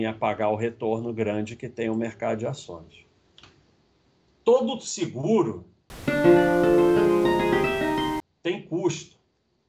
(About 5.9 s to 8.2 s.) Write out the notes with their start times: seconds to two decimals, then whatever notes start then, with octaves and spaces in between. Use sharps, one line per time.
6.08 D4
6.24 F3
6.36 D5
6.63 A4
6.78 C5
6.96 G#3
7.25 A#5
7.39 G#4
7.52 G4
7.64 E5
7.81 D#4
7.98 C6